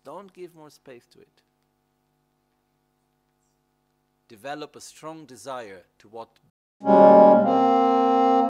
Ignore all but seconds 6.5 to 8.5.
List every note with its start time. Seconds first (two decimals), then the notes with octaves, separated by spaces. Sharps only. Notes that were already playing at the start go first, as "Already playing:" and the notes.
6.83 D#2 B2 G3 G#3 C#4
7.42 A#3 C4